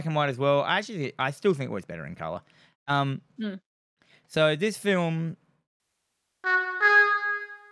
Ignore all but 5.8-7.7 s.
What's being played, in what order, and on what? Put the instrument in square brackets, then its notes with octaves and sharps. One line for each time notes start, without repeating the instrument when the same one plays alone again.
[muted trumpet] F#4
G#4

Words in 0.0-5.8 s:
and white as well. I actually, I still think it works better in color. Um, Hmm. so this film,